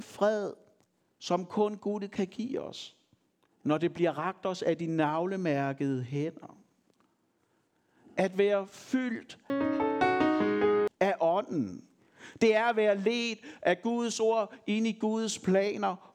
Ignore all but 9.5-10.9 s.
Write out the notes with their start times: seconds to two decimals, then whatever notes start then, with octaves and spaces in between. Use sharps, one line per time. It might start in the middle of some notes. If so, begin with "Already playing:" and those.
Already playing: C#4
9.60 D#4
9.80 A4
10.01 F#4
10.20 D#4
10.40 G#3
10.61 G#4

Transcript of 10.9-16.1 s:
af ånden, det er at være ledt af Guds ord ind i Guds planer